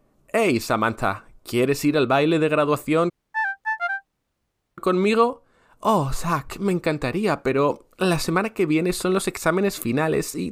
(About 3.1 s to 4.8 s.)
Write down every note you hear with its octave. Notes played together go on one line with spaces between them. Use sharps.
A5
G5
A5
F5
G5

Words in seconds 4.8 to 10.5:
conmigo? Oh, Zack, me encantaría, pero la semana que viene son los exámenes finales y